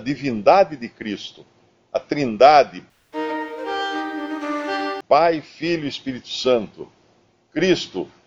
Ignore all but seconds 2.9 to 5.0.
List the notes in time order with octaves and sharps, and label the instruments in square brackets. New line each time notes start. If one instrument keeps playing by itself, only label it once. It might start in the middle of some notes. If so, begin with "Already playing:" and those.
[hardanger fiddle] D#4 [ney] A#4
[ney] A#4
C5
[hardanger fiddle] G4 [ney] A#4
[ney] D#4
D4
D#4
D4
[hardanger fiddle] G4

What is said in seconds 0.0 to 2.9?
divindade de Cristo, a trindade,